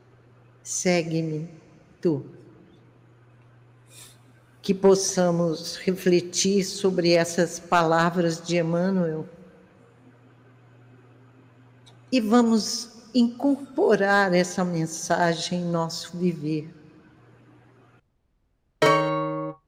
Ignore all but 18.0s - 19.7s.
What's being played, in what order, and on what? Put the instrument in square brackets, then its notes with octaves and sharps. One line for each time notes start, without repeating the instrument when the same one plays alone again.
[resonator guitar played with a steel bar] D#3 C#5 [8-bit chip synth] A4 D#5